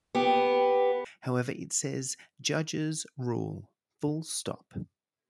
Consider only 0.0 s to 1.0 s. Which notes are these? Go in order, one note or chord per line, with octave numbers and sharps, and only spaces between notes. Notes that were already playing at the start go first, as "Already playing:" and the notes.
B3 G4